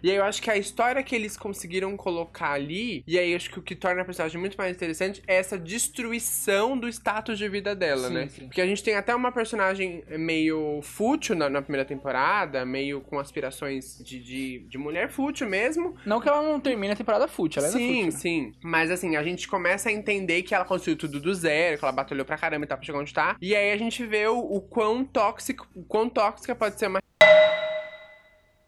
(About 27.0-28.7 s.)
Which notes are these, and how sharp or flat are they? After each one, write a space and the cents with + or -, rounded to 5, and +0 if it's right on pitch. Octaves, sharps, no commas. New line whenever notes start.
D#5 -10